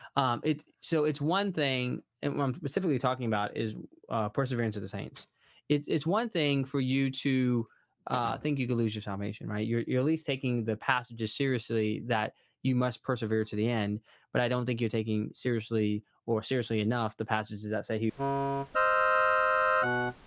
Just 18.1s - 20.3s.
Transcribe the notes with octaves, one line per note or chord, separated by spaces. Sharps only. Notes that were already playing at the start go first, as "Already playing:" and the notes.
C#3
C5 D#5 E6 F6
B2 F#5 F#6